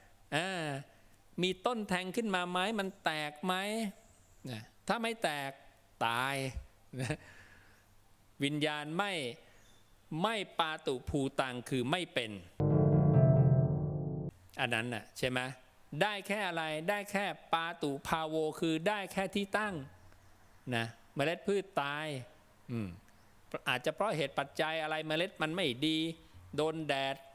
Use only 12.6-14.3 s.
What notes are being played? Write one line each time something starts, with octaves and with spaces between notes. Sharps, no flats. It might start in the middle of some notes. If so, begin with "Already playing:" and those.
Already playing: G#1 D3
F1
F1
C3
C3